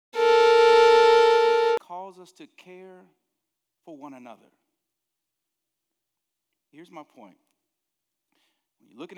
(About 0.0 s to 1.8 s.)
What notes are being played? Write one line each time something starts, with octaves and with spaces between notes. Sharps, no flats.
A4 A#4